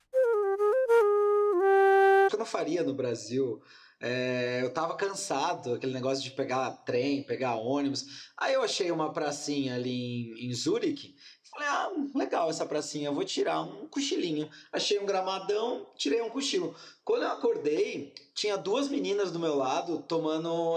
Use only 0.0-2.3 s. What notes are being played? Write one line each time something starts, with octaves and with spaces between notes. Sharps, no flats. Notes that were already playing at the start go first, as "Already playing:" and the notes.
C5
A#4
G#4
G4
G#4
C5
A#4
G#4
F4
G4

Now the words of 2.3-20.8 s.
que eu não faria no Brasil. É, eu tava cansado, aquele negócio de pegar trem, pegar ônibus. Aí eu achei uma pracinha ali em, em Zurique. Falei, ah, legal essa pracinha, eu vou tirar um cochilinho. Achei um gramadão, tirei um cochilo. Quando eu acordei, tinha duas meninas do meu lado tomando